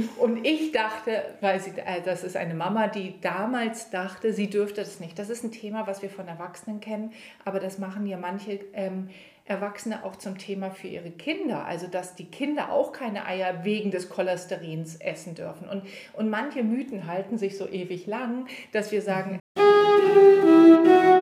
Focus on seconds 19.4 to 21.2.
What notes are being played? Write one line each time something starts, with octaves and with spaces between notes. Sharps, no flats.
G#4
G4
E4
F#4